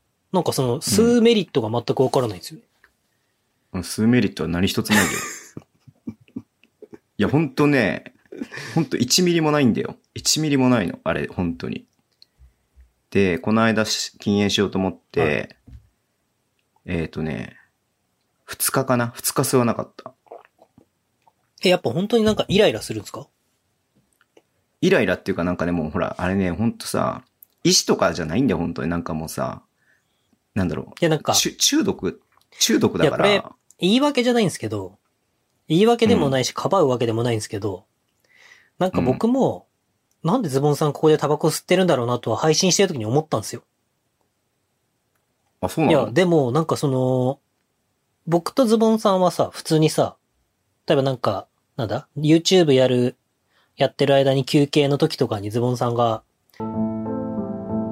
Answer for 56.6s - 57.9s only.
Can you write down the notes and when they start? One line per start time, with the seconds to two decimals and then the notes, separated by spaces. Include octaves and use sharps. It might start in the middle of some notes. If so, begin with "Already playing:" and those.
Already playing: A2 A4
56.74 A2
57.06 C4 A4
57.37 G3
57.69 A2 A4